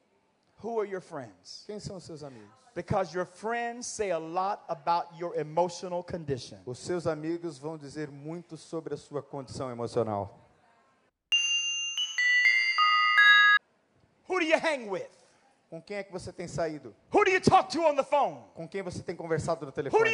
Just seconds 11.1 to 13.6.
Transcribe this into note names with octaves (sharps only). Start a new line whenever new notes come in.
F7
F#7
B6
C7
D#6
G#6